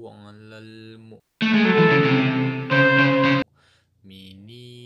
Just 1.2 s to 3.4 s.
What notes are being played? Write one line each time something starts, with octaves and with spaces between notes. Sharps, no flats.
A3
G#3
F#3 A4
E3
C#3
C3
C#3 C5
C#3
C#3